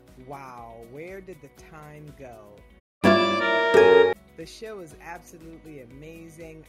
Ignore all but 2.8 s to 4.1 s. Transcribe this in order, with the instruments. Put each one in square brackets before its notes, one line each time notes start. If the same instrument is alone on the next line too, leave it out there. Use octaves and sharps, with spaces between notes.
[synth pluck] G3 A#3 F4 [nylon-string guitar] E4 C#5 E5 [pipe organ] D5 D6
[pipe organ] A#4
[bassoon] F#2 [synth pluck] G4 G#6 [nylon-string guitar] A4 G#5